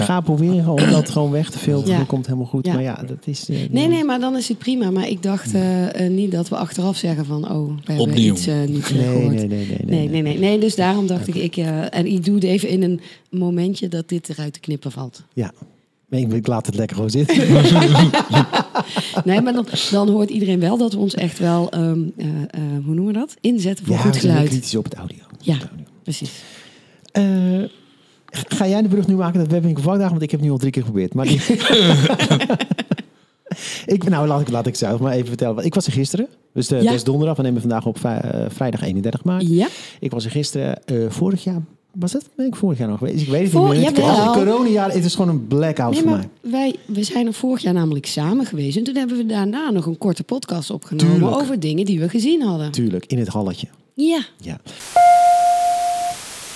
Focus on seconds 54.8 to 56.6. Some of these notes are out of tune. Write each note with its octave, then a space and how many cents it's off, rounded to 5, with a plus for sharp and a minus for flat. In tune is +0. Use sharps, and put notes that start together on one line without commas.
F5 +15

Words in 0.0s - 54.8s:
ga proberen om dat gewoon weg te filteren. Ja. Dat komt helemaal goed. Ja. Maar ja, dat is... eh, Nee, nee, maar dan is het prima. Maar ik dacht eh, eh, niet dat we achteraf zeggen van... oh, we hebben Opnieuw. iets niet eh, Nee, gehoord. nee, nee, nee, nee. Nee, nee, nee, nee. Dus daarom dacht ik, ik en ik doe het even in een momentje dat dit eruit te knippen valt. Ja. Ik, ik laat het lekker gewoon zitten. Nee, maar dan, dan hoort iedereen wel dat we ons echt wel, ehm, eh, eh, hoe noemen we dat? Inzetten voor ja, goed geluid. kritisch op het audio. Ja. Precies. Eh, ga jij de brug nu maken dat webwinkel vakdagen? Want ik heb het nu al drie keer geprobeerd. Maar ik, nou, laat ik, laat ik zelf maar even vertellen. Ik was er gisteren. Dus de, Ja. het is donderdag. We nemen vandaag op eh, vrijdag 31 maart. Ja, Ik was er gisteren eh, vorig jaar. Was het? Ben ik vorig jaar nog geweest? Ik weet het niet meer. Het jawel. coronajaar, het is gewoon een blackout nee, voor mij. wij, we zijn er vorig jaar namelijk samen geweest. En toen hebben we daarna nog een korte podcast opgenomen Tuurlijk. over dingen die we gezien hadden. Tuurlijk, in het halletje. Ja, Ja,